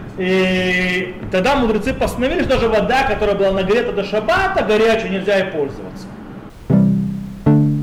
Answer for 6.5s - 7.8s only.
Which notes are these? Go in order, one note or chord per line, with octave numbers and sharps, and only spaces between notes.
C3 E3 G3
D3 A3 D4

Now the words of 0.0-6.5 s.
и тогда мудрецы постановили, что даже вода, которая была нагрета до шаббата, горячей нельзя и пользоваться.